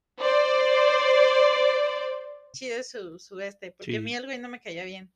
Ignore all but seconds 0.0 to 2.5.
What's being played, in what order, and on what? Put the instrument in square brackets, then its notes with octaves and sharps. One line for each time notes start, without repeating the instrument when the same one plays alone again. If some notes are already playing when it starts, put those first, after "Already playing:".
[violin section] C5 D5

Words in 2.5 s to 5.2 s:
chido su, su este, porque a mí el güey no me caía bien.